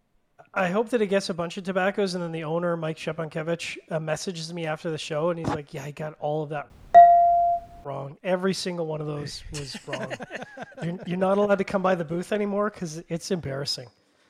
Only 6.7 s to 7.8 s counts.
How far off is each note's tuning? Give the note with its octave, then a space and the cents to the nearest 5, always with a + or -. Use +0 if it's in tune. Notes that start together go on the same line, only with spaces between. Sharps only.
F5 -15